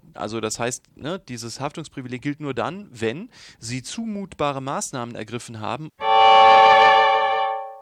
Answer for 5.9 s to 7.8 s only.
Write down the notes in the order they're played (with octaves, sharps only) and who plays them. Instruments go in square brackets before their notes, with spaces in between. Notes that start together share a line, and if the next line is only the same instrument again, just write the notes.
[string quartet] A4 C#5 D5 G5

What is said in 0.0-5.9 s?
also das heißt, ne, dieses Haftungsprivileg gilt nur dann, wenn sie zumutbare Maßnahmen ergriffen haben,